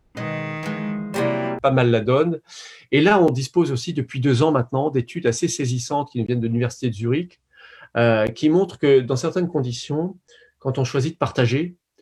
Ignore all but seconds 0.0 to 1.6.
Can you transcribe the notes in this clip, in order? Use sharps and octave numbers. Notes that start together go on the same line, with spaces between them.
B2 D#3 G#3 D#5
E3 F3 G#3
C3 F#3 G3 A#3 E4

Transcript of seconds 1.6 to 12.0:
pas mal la donne. Et là, on dispose aussi depuis deux ans maintenant d'études assez saisissantes qui viennent de l'université de Zurich, euh, qui montrent que dans certaines conditions, quand on choisit de partager